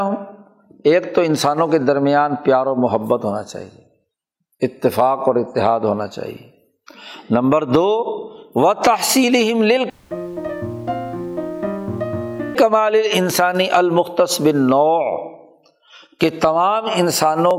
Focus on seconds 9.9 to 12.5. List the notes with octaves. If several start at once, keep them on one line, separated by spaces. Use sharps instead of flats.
F3 D#5
D#4
D#5
D5
A#2
C4 F5
F3
D#4
G3 D#5
A#2
D#5
A#2
D4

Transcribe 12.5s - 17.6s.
کمال انسانی المختص بن نو کہ تمام انسانوں